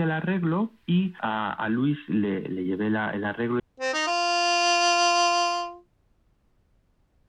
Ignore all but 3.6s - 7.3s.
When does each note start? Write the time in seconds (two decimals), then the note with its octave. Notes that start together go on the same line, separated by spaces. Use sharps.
3.80 C4
3.94 D#4
4.07 F4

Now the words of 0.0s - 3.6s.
el arreglo y a, Luis le, llevé el arreglo